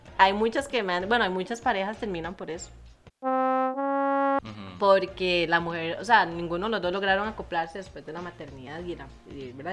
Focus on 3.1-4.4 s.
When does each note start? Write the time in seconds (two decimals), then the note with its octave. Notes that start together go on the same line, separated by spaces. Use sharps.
3.24 C4
3.77 C#4